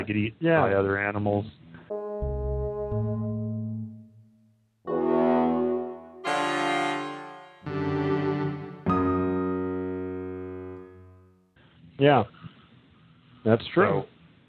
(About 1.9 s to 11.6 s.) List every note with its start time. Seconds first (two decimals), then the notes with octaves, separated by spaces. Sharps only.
1.91 G#3
2.22 C2
2.91 A2
4.87 E2 F#4
6.24 D3 F3 G3 F4 G4 C#5
7.66 F#2 D3 F#3 G4
8.86 F#2 D#6